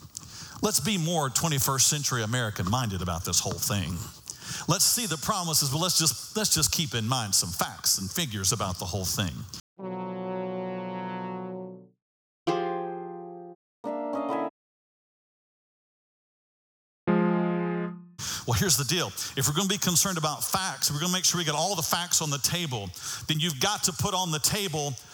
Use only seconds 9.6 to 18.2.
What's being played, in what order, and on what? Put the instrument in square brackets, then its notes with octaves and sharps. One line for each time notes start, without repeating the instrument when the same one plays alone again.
[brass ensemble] B2 D3 F3 F#3
[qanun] F3 G4 G#4 C5
[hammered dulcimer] A#3 D4 E5 F5
C#4 D#5 F5
D3 E4 E5 G#5
[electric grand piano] F3 G#3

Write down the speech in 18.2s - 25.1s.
Well, here's the deal. If we're going to be concerned about facts, we're going to make sure we get all the facts on the table, then you've got to put on the table